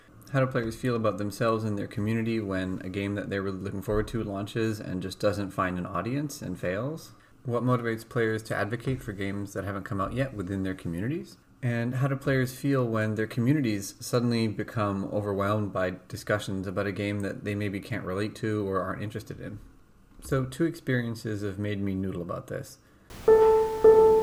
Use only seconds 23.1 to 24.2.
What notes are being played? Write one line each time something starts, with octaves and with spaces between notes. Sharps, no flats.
A4
A4